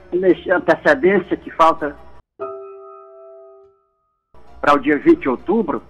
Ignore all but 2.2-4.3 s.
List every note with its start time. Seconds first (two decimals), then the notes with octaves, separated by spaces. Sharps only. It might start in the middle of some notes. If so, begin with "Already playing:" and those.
2.39 G4 E5 D#6 E6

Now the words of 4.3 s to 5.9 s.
para o dia 20 de outubro?